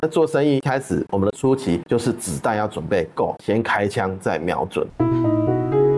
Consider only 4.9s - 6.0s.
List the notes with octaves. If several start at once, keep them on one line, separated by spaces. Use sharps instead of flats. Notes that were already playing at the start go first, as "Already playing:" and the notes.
B2 E4
B2
A2 D#4
B2 F#4
C#3 G#4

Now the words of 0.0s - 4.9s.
那做生意一开始，我们的初期就是子弹要准备够，先开枪再瞄准。